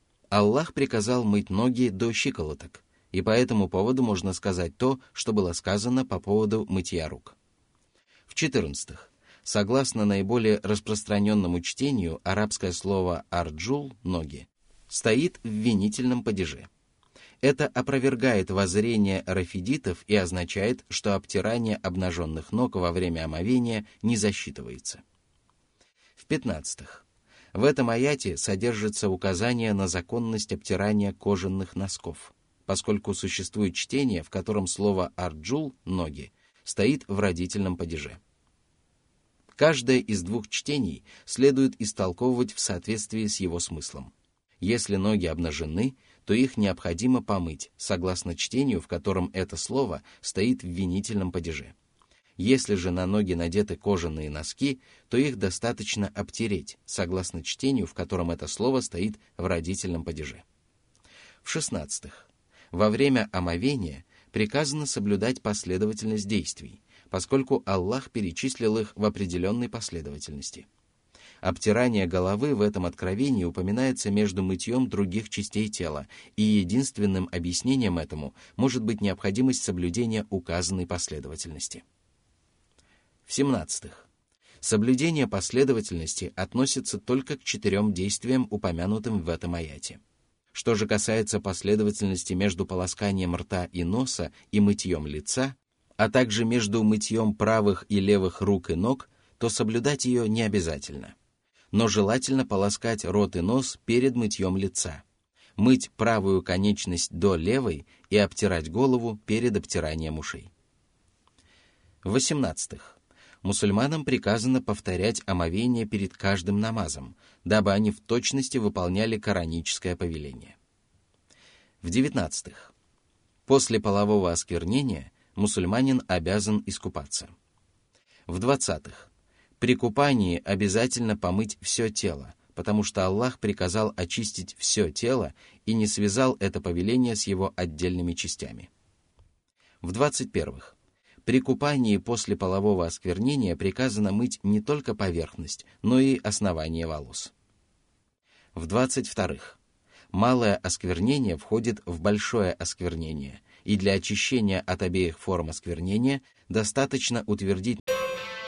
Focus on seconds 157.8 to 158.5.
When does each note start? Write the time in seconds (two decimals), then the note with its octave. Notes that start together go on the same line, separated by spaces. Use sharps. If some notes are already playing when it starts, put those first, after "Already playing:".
157.88 F#3 C5
158.16 A3